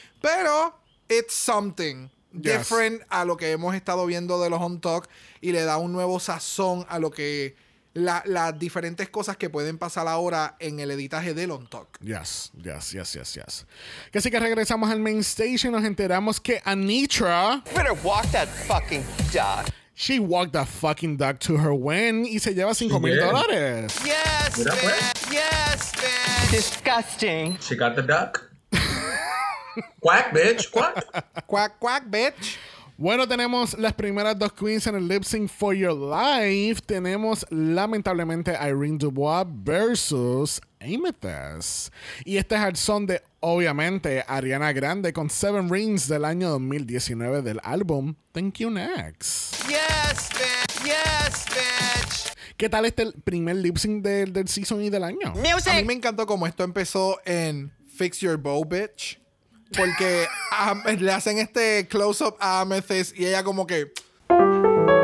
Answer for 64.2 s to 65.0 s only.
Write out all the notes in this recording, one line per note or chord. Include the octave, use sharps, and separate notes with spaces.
F4
G3 G4
A4
E3
C#5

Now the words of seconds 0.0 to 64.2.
pero it's something. Yes. Different a lo que hemos estado viendo de los On Talk y le da un nuevo sazón a lo que la- las diferentes cosas que pueden pasar ahora en el editaje del On Talk. Yes, yes, yes, yes, yes. Que así que regresamos al main station nos enteramos que Anitra... Better walk that fucking dog. She walked the fucking duck to her win y se lleva 5 mil did. dólares. Yes, Mira, pues. bitch. Yes, bitch. Disgusting. She got the duck. Quack, bitch. Quack. Quack, quack, bitch. Bueno, tenemos las primeras dos queens en el lip sync for your life. Tenemos lamentablemente Irene Dubois versus Amethyst. Y este es el son de, obviamente, Ariana Grande con Seven Rings del año 2019 del álbum Thank You Next. Yes, bitch. Yes, bitch. ¿Qué tal este primer lip sync del, del season y del año? A mí me encantó como esto empezó en Fix Your Bow, bitch. Porque le hacen este close-up a Amethyst y ella como que,